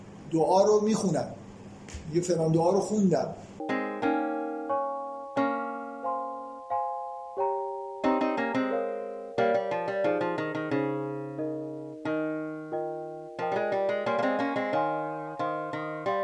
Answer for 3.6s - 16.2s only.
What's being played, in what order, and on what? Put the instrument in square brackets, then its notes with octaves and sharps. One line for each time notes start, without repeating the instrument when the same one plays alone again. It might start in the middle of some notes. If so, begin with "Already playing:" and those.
Already playing: [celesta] D#4 A#4 C#5 G5
[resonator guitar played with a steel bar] G#3 C4
[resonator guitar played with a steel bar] A#3 C#4 [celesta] D#4 A#4 C#5 G5
[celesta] C#5 G#5 C#6
[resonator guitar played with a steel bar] A#3 C#4 [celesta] C#5 G#5 C#6
[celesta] C5 F5 G#5 C6
C5 F5 G#5 C6
G4 C#5 G5 A#5
[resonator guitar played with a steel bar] C4 D#4 [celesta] G4 C#5 G5 A#5
[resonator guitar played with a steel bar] C4 D#4
A#3 C#4
G#3 C4
[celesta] A#4 C#5 F5
[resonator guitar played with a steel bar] G3 A#3 [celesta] A#4 C#5 F5
[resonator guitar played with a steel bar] G3
F3
G3
[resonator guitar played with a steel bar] F3 [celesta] D#4 G#4 C5
[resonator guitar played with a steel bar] F3
D#3
D#3
[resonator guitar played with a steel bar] C#3 [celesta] D#4 G#4 C5
[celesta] D#4 A#4 D#5
[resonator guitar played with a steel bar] D#3 [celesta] D#4 A#4 D#5
[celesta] F4 A#4 D#5 G5
[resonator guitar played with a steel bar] F3 [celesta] F4 A#4 D#5 G5
[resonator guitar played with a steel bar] G3
G#3
G3
G#3
[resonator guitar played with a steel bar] G3 A#3 [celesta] C#5 F5 G#5 C6
[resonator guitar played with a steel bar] A#3
G#3 C4
A#3 C#4
G#3 C4
[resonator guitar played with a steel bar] D#3 [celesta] C#5 F5 G#5 C6
[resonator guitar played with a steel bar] D#3 [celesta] C5 F5 C6
[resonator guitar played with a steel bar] D#3
[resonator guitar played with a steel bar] G3 [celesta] F5 C6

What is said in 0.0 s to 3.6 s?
دعا رو می‌خونن. یه فلان دعا رو خوندم.